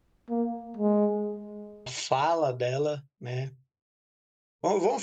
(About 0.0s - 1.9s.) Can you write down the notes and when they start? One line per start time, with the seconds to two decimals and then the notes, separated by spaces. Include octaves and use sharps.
0.30 A#3
0.77 G#3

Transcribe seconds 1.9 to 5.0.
fala dela, né? Vamos, vamos